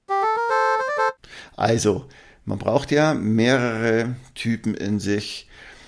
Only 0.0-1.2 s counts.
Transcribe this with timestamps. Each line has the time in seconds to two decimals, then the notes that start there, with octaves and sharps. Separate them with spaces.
0.09 G4
0.22 A4
0.36 A#4
0.50 A4 C5
0.79 C5
0.88 D5
0.97 A4 C5